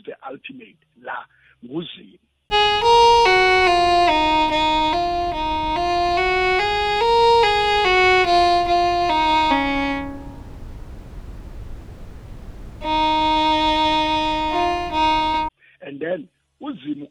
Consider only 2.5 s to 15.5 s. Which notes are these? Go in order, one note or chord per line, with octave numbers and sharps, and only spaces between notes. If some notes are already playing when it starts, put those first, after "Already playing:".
Already playing: G#4
A#4
F#4
F4
D#4
D#4
F4
D#4
F4
F#4
G#4
A#4
G#4
F#4
F4
F4
D#4
C#4
D#4
F4
D#4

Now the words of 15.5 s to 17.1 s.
and then uzimu